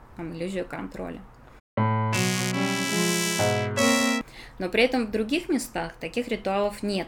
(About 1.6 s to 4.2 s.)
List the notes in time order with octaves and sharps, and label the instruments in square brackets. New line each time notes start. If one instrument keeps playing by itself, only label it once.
[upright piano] A2
[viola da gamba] B2 F#3 [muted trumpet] G#3 [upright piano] E7
[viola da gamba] G3 C#4 [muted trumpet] E4
[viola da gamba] F3 G#3
[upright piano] G#2 [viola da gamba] B2
[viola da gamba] A#3 C4 A#4 [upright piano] C#5 [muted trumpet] E5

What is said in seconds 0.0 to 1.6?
там, иллюзию контроля.